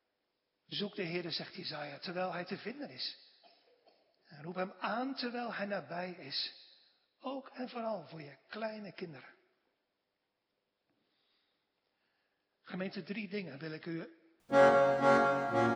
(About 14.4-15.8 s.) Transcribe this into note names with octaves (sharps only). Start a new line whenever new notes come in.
C#3 F#3 A#3 C#4
C#3 F#3 A#3 C#4
A#2 F#3 A#3 C#4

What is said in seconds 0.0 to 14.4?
Zoek de Heer, zegt Jezaja, terwijl hij te vinden is. En roep hem aan terwijl hij nabij is. Ook en vooral voor je kleine kinderen. Gemeente, drie dingen wil ik u